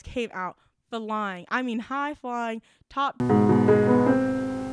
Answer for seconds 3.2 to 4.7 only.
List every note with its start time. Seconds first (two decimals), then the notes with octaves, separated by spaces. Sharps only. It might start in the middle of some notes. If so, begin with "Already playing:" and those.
Already playing: B2
3.29 G#2
3.49 B2
3.68 G#3
3.87 B3
4.06 C4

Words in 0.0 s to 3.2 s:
came out flying. I mean, high flying, top